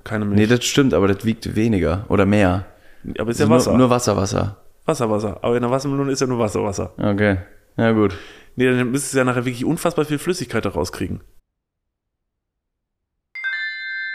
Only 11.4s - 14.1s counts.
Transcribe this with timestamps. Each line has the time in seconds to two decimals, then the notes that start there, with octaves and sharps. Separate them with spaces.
13.35 C7
13.44 G6
13.53 A6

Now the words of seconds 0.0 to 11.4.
Keine Nee, Milch. das stimmt, aber das wiegt weniger oder mehr. aber ist ja Also Wasser. Nur, nur Wasser, Wasser. Wasser, Wasser. Aber in der Wassermelone ist ja nur Wasser, Wasser. Okay, ja gut. Nee, dann müsstest du ja nachher wirklich unfassbar viel Flüssigkeit da rauskriegen.